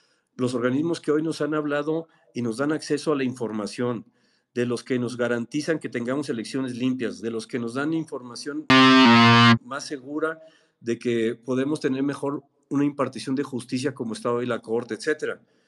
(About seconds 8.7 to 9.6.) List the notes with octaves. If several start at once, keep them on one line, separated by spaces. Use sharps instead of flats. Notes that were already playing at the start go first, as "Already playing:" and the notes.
Already playing: C3
A#2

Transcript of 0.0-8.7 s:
los organismos que hoy nos han hablado y nos dan acceso a la información, de los que nos garantizan que tengamos elecciones limpias, de los que nos dan información